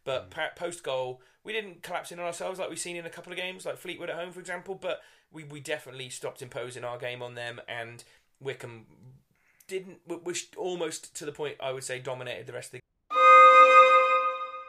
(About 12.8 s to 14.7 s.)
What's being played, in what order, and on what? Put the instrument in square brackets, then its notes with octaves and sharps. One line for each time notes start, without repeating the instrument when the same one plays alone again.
[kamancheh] C5 D#6